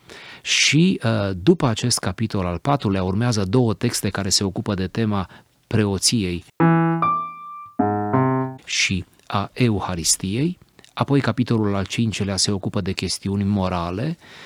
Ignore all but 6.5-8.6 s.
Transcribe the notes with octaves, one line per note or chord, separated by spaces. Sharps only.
E3
D6
G#2
C3